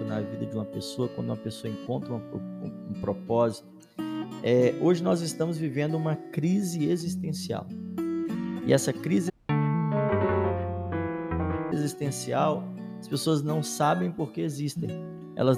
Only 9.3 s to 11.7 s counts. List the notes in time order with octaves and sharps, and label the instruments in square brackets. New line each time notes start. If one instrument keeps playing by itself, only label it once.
[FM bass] D3 [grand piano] A3
[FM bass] E3
D#3
D3
[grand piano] G#3
[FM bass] C#3 [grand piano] A3
[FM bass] G2 [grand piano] G3
[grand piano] F#3
[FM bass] F#2 [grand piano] G3
[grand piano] F3
E3
[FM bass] E2
[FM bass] F2 [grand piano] D#3
[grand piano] E3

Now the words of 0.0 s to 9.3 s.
na vida de uma pessoa, quando uma pessoa encontra um, um, um propósito, é, hoje nós estamos vivendo uma crise existencial. E essa crise